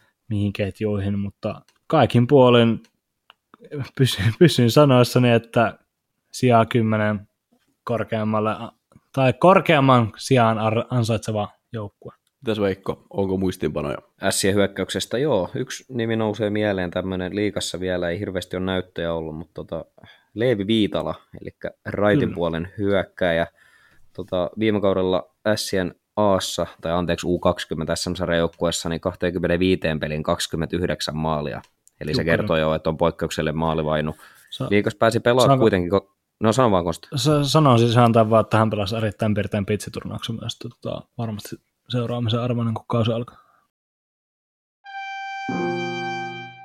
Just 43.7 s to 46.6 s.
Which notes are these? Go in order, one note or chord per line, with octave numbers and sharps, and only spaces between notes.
G5
B2 F3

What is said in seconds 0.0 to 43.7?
mihin ketjuihin, mutta kaikin puolin pysyn, pysyn sanoissani, että sijaa 10 korkeammalle, tai korkeamman sijaan ansaitseva joukkue. Mitäs Veikko, onko muistinpanoja? Ässien hyökkäyksestä, joo. Yksi nimi nousee mieleen, tämmöinen liikassa vielä ei hirveästi ole näyttöjä ollut, mutta tota, Leevi Viitala, eli raitin hmm. puolen hyökkäjä. Tota, viime kaudella Ässien Aassa, tai anteeksi U20 SM-sarjajoukkueessa, niin 25 pelin 29 maalia. Eli se kertoo jo, että on poikkeukselle maalivainu. Sa- Liikas pääsi pelaamaan Saanko... kuitenkin, no sano vaan Kosta. Sanoin siis antaa vaan, että hän pelasi erittäin piirtein pitsiturnauksen myös, tota, varmasti seuraamisen arvoinen, kun kausi alkaa.